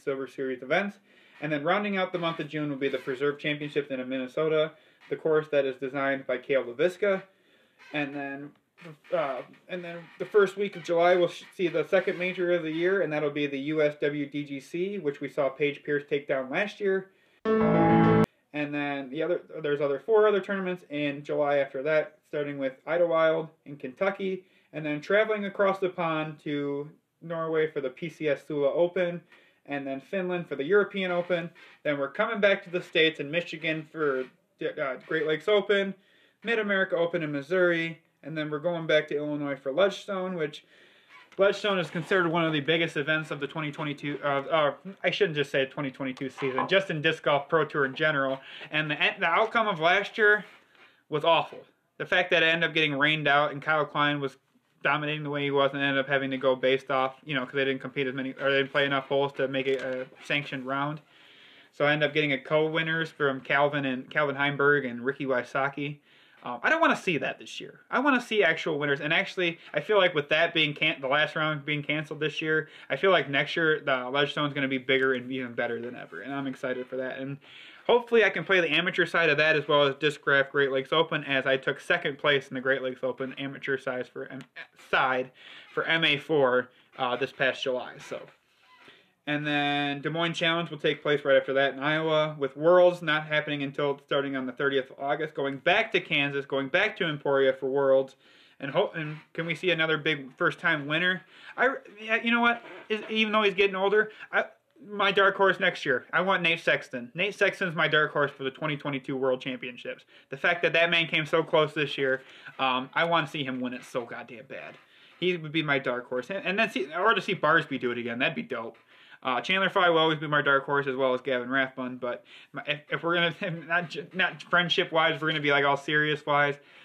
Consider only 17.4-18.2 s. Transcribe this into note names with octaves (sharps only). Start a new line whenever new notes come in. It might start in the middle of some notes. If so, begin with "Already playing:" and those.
A3
A1
E3
A2
A3